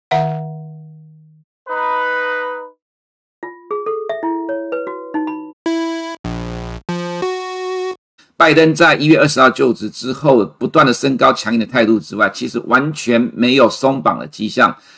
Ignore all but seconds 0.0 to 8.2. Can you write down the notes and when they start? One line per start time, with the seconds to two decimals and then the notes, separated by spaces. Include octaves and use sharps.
0.11 D#3 E5 F#5
1.68 D#4 B4
3.43 F4
3.71 G#4
3.86 A4
4.09 E5
4.23 E4
4.49 C#5
4.72 B4
4.87 F#4
5.14 D#4
5.27 B5
5.66 E4
6.24 A#1
6.89 F3
7.22 F#4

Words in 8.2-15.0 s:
拜登在一月二十号就职之后，不断的升高强硬的态度之外，其实完全没有松绑的迹象，